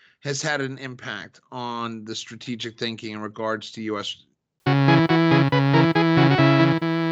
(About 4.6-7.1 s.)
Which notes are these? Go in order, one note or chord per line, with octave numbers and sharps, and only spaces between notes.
C#3 F#4
E3 G#4
E3 F#4
C#3 G#4
C#3 B4
E3 A#4
E3 G#4
C#3 F#4
F#4
C#3 E4
E3
E3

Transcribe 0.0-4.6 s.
has had an impact on the strategic thinking in regards to us